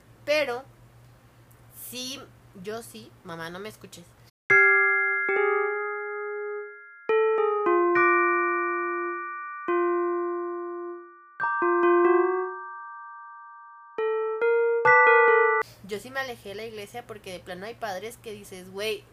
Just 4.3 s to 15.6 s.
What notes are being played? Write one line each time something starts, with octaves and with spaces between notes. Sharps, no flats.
G4 F6 G#6 C7
G4
G#4
A4
G#4
F4
D6 F#6 A#6 D7
F4
A#5 D6 G6
F4
F4
F#4
A4
A#4
B4 A5 D6 F#6 B6
A#4
A4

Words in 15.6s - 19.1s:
yo sí me alejé de la iglesia porque de plano hay padres que dices, güey,